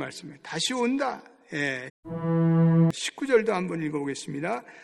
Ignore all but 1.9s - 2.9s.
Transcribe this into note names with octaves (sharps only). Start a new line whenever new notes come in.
E3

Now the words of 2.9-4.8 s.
19절도 한번 읽어보겠습니다.